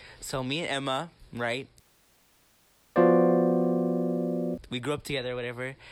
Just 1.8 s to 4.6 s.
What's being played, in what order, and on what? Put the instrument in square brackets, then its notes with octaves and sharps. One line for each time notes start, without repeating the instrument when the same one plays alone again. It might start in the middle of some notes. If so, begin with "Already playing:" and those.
[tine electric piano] F3 B3 F4 F#4 C5 D5